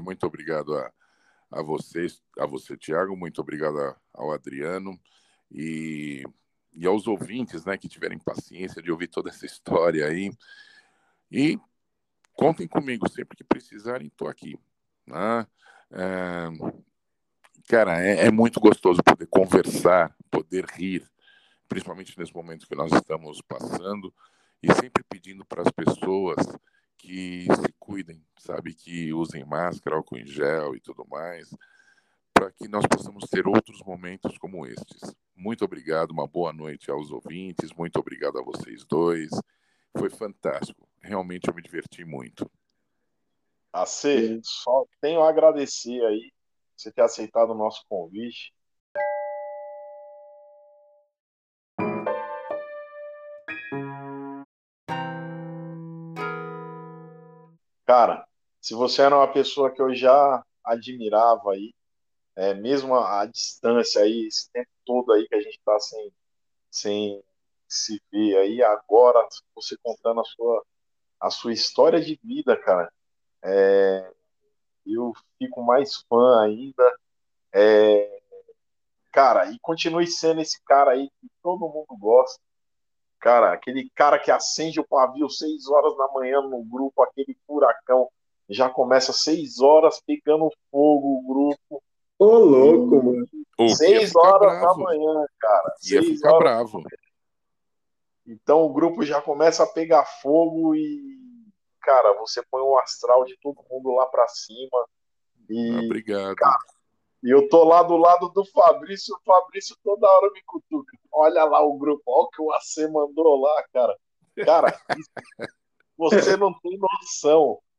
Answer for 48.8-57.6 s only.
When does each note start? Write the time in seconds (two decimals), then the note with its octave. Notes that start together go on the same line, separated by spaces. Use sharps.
48.95 D5 G#5 B6
51.79 A1 A#2 G#3 B5 D7
52.06 B4 C5 D5 A5
52.51 D5
53.48 G#6 A#6 D7 D#7
53.72 C#3
54.88 C3 E3 C4 A#5
56.16 B3 G#4 A#4